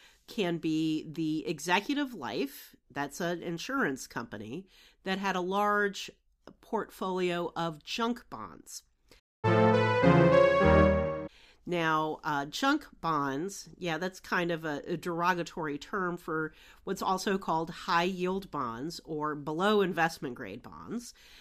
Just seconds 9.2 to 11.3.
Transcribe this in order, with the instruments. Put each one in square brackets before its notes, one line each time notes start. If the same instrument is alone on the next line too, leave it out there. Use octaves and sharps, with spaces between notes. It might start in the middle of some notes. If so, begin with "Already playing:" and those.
[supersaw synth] A2 F3 A4
B4
E2 C#3 F3 C5
C#5
D#2 D#3 G3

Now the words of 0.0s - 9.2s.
can be the executive life, that's an insurance company that had a large portfolio of junk bonds.